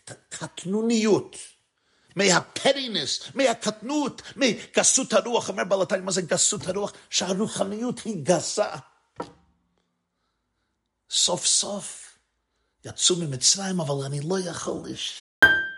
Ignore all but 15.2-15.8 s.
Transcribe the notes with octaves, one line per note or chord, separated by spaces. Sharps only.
G6